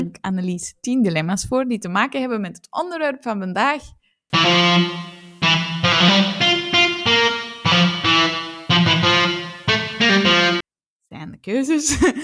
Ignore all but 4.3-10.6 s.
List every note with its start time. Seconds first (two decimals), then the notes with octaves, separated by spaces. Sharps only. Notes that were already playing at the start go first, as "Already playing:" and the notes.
4.34 E3
4.45 F3
5.43 E3
5.84 F3
5.92 E3
6.00 F3
6.08 G3
6.41 F4
6.74 F4
7.06 A#3
7.66 E3
7.72 F3
8.05 E3
8.70 F3
8.86 E3
9.03 F3
9.68 A3
10.01 A#3
10.10 G3
10.25 F3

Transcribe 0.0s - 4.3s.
leg ik Annelies 10 dilemma's voor die te maken hebben met het onderwerp van vandaag.